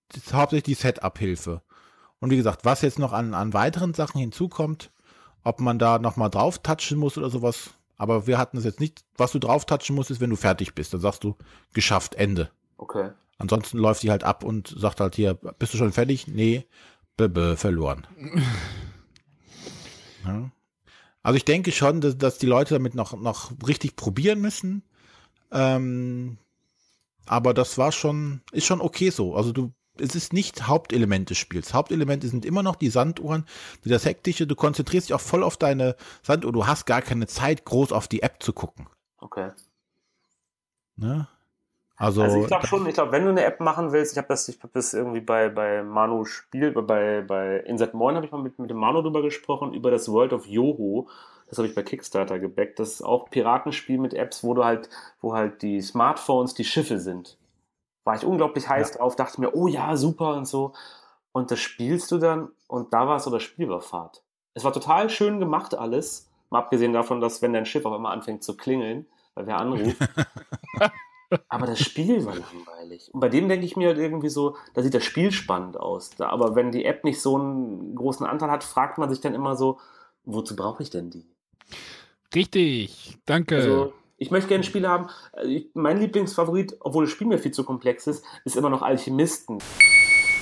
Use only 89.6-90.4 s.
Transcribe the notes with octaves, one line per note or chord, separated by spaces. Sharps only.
C#7